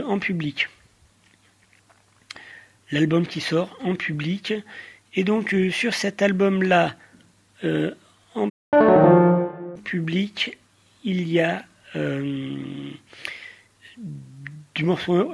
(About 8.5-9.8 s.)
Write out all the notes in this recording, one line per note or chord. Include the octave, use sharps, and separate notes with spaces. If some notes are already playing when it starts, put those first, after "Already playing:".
D4
A3
F#3
D#3
F3